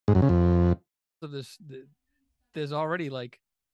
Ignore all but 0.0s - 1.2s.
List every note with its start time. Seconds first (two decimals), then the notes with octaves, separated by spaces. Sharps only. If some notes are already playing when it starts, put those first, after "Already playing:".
0.08 G#2
0.15 F#2
0.22 C#3
0.29 F2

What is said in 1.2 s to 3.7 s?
of this, the, there's already like